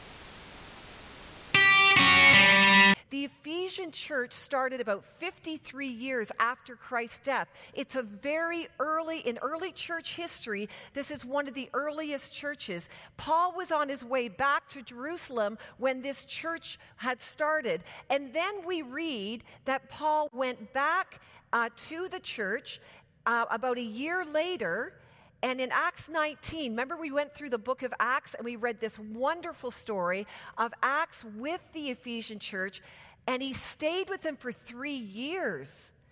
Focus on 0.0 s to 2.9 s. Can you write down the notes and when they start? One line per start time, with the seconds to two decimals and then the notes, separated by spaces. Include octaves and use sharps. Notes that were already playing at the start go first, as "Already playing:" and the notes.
1.55 G4
1.97 C#4 F#4
2.34 G3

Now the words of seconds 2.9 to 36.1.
The Ephesian church started about 53 years after Christ's death. It's a very early, in early church history, this is one of the earliest churches. Paul was on his way back to Jerusalem when this church had started. And then we read that Paul went back uh, to the church uh, about a year later. And in Acts 19, remember we went through the book of Acts and we read this wonderful story of Acts with the Ephesian church, and he stayed with them for three years.